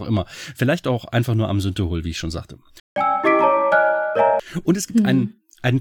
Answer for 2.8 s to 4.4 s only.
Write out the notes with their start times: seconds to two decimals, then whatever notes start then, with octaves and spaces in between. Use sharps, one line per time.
2.96 D5 G5 G#5 E6
3.24 E4 G4 D#5 D6 B6 D7
3.39 C#5 A5 A#5 D6
3.72 D5 D#5 G#5 F6 F#6
4.15 A#4 C#5 D#5 E5 G#5 A#5